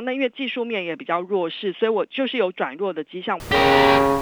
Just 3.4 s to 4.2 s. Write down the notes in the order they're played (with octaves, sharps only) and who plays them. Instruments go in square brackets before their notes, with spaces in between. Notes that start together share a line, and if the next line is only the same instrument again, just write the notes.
[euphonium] C#3 [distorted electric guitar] G4 A#4